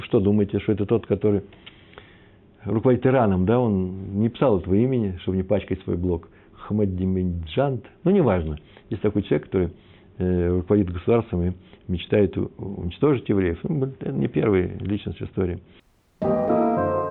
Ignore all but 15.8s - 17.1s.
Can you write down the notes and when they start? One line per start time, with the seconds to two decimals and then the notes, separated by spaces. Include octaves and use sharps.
16.22 G#1 D#2 E3 G4 D#5
16.48 A#3 B3 E4 A4 D#5
16.76 F#2 D3 C5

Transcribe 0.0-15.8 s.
что, думаете, что это тот, который руководит Ираном, да, он не писал этого имени, чтобы не пачкать свой блог, Хамадимиджант, ну, неважно, есть такой человек, который э, руководит государством и мечтает уничтожить евреев. Ну, это не первая личность в истории.